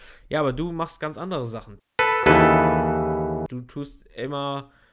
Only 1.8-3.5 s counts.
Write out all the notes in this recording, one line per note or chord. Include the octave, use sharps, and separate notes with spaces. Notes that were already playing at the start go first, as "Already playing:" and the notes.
A4 B4
D#2 C#3 E3 A4 B4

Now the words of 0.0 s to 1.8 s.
Ja, aber du machst ganz andere Sachen.